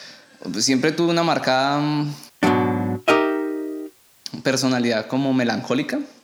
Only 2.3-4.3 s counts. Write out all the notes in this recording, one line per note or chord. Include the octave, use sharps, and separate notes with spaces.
G#2 B2 D#3 F#3 D4
D#4 G4 A#4 D#5 E5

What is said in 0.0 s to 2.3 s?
siempre tuve una marcada mm,